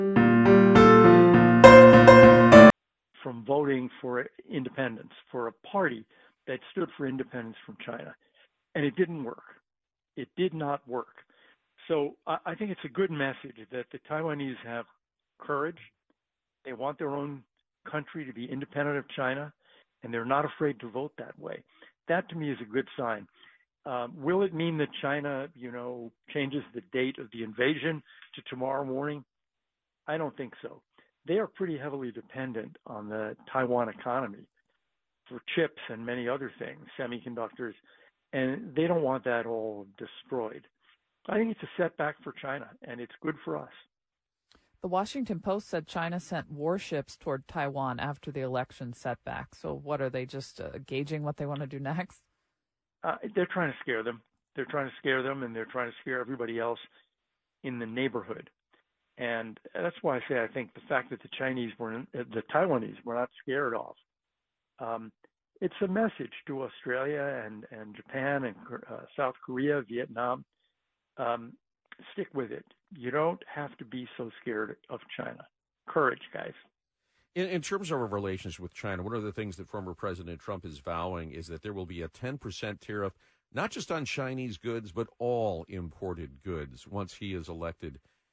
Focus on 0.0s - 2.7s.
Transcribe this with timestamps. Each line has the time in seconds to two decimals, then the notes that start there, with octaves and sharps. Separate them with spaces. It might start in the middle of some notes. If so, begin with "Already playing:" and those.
Already playing: G3
0.16 A#2
0.45 G3
0.75 A#2 A4
1.04 F3
1.34 A#2
1.64 A#2 C5
1.93 A#2
2.07 C5
2.23 A#2
2.52 A2 D5